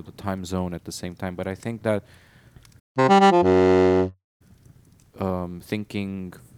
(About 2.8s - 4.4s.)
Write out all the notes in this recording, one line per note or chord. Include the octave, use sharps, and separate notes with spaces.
C3
G3
G3
F3
F#2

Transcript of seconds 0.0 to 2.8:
the time zone at the same time. But I think that